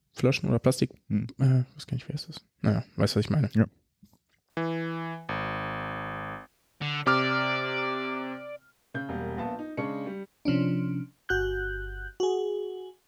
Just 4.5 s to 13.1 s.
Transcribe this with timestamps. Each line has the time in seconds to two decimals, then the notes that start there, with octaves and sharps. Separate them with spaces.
4.57 E3
5.29 G#1
6.82 D3
7.07 C3 D5 D6 F6
8.94 C#3 G6
9.09 E1 G3 A#3
9.37 A#1 B3 F4 A5
9.59 D#4
9.77 C#3 G#3 D4 C#6 C#7
10.06 G3
10.45 C3 F3 C#4 D4
11.29 G1 F#4 F#6 G6
12.20 F#4 G#4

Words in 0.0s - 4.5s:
Mhm. oder Plastik, Hm. äh, weiß gar nicht, wer ist das? Naja, weißt du, was ich meine. Ja.